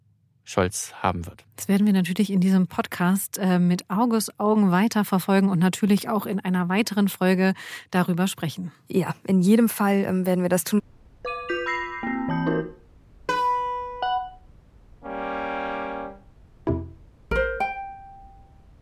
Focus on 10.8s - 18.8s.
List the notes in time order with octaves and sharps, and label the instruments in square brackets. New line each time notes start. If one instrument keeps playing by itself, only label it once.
[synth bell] B4 D6 D#7
F4 G6 B6 F7
B5 E6 A#6 C7
A#3 C4
E3 A5 G6
D#4 F4 F#4 A#4
[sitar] B4
[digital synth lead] F#5
[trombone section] G3 A#3 C#4
[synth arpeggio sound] F2 C3 E4
[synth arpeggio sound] A1 [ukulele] A#4 C5
[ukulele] G5